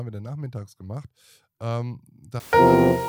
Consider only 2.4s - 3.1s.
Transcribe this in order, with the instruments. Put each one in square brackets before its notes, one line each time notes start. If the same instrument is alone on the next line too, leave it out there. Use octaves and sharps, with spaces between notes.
[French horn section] E2 C3 F3 [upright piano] A#4